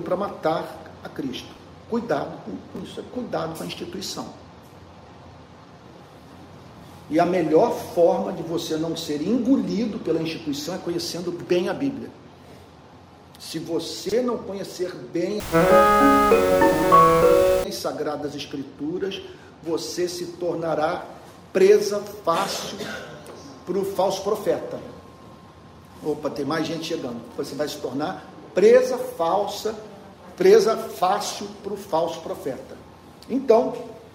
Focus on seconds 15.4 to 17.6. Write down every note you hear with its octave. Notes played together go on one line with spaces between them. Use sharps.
E3
F#3
G#3 C#5
C#4
F#3 A#4
F#3
E4
D#3
F#3
E3 C#6
F#3 B4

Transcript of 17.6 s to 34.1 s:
as Sagradas Escrituras, você se tornará presa fácil para o falso profeta. Opa, tem mais gente chegando. Você vai se tornar presa falsa, presa fácil para o falso profeta. Então,